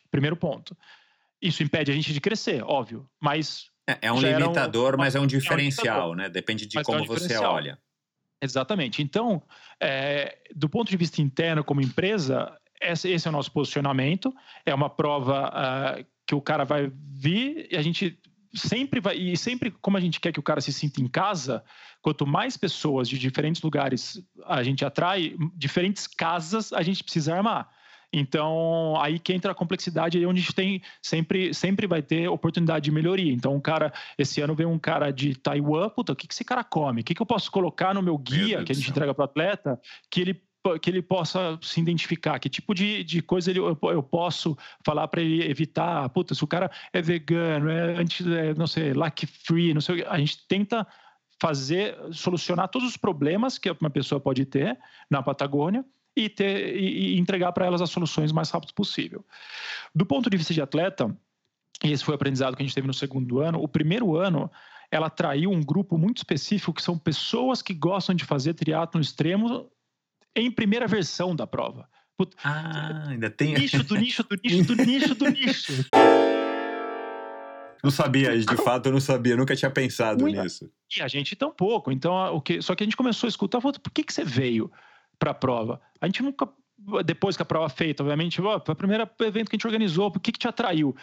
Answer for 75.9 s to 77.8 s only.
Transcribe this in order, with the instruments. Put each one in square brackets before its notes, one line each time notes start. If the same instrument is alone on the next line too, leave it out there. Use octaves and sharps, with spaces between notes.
[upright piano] A#3 C#4 E4 G4 A4